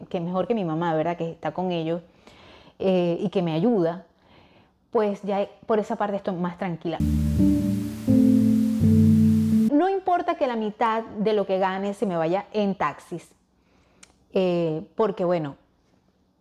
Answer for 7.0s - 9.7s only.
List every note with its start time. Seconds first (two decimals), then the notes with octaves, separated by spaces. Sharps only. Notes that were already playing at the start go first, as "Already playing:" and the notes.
Already playing: D#2 D#3 A3 D4
7.37 A2 G3 D4
8.08 A2 A3 C4
8.80 G2 D#3 A3
9.52 A3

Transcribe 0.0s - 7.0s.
mejor que mi mamá, ¿verdad? Que está con ellos eh, y que me ayuda, pues ya por esa parte estoy más tranquila.